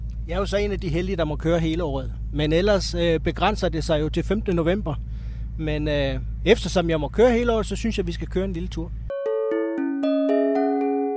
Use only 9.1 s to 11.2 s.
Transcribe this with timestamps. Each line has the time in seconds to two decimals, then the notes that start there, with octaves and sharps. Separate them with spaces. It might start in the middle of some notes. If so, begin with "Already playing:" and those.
Already playing: C#5
9.26 A4
9.51 E4
9.78 C#4
10.03 C#4 D#5
10.29 G#4 E5
10.55 C#4 F#5
10.81 G#4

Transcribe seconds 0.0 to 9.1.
jeg er jo så en af de heldige, der må køre hele året. Men ellers øh, begrænser det sig jo til 15. november. Men øh, eftersom jeg må køre hele året, så synes jeg, vi skal køre en lille tur.